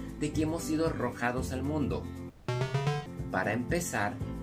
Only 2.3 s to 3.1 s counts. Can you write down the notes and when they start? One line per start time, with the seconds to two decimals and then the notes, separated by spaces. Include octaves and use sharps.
2.48 B2
2.61 C3
2.74 C#3
2.87 D3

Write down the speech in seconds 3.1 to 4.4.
Para empezar,